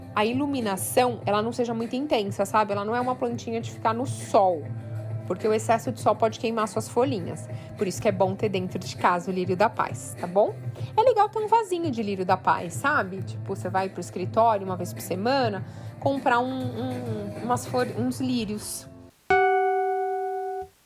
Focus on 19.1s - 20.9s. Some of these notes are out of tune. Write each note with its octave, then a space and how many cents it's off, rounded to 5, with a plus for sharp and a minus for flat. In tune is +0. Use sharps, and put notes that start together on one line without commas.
G4 -15 F#5 +0